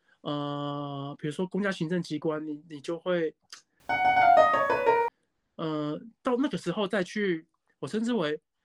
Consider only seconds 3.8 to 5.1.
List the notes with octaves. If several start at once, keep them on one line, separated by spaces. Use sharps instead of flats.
F#5
F#5
F#5
F5
D#5
C#5
B4
A#4